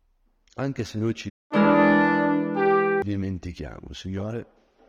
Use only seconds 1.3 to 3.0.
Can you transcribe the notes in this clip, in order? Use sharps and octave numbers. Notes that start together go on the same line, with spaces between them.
E3 G#3 D4 A#4
G4